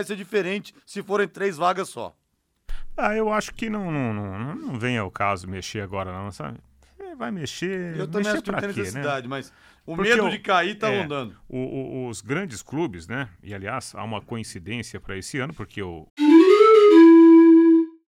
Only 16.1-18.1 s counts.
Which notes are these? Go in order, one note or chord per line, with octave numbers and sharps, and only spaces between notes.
D4
E4
F#4
G#4
A4
G#4
E4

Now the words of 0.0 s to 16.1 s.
ser diferente se forem três vagas só. Ah, eu acho que não, não, não, não vem ao caso mexer agora, não, sabe? Vai mexer. Eu também mexer acho que não tem quê, necessidade, né? mas o Porque medo de cair tá é, rondando. O, o, os grandes clubes, né? E aliás, há uma coincidência para esse ano, porque o,